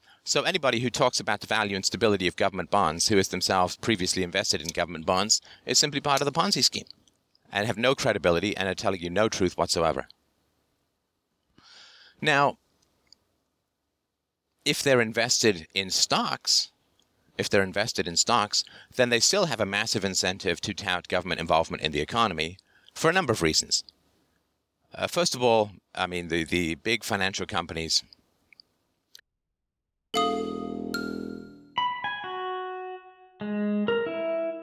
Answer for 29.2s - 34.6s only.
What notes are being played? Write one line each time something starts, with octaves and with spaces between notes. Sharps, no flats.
E1 A4 F5 D#6
F6
B5
G#5
F#4
G#3
A#4
E4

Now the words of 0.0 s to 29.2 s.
So anybody who talks about the value and stability of government bonds, who has themselves previously invested in government bonds, is simply part of the Ponzi scheme and have no credibility and are telling you no truth whatsoever. Now, if they're invested in stocks, if they're invested in stocks, then they still have a massive incentive to tout government involvement in the economy for a number of reasons. Uh, first of all, I mean, the, the big financial companies